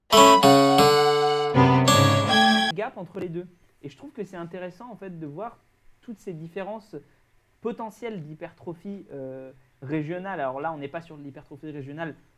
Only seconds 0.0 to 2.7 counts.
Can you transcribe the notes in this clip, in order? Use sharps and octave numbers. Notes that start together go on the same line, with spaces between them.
A3 C#4 B5
C#3 F#5
D3
F#2 C3 B3
G#2 C#3 D4 C#5
A3 G5 G#6